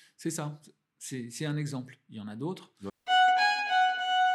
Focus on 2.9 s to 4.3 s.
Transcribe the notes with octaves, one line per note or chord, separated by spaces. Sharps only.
F#5
G#5
F#5
F#5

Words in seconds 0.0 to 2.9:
C'est ça. C'est un exemple. Il y en a d'autres,